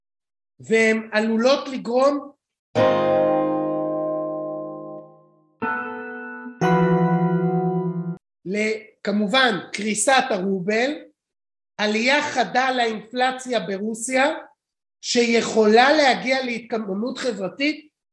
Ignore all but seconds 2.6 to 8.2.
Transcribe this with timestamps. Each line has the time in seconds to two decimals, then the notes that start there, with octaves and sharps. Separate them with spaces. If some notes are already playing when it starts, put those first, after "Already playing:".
2.75 D#3 G#3 C4 D#4 F4 C5
5.62 B3 A4
6.61 E3 F3 F#4 B4 F#5 B5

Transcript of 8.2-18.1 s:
לכמובן קריסת הרובל, עלייה חדה לאינפלציה ברוסיה, שיכולה להגיע להתקממות חברתית,